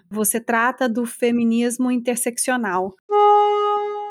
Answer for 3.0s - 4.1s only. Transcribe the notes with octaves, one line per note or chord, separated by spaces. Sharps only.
G#4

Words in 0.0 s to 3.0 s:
Você trata do feminismo interseccional.